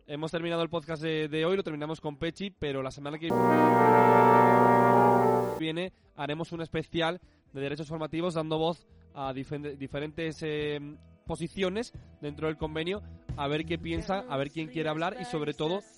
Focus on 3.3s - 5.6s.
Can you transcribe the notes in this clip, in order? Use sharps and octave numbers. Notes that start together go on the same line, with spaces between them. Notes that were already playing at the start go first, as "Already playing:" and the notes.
Already playing: B1 B2 G3 A#3
D#4
A4
G#4
A4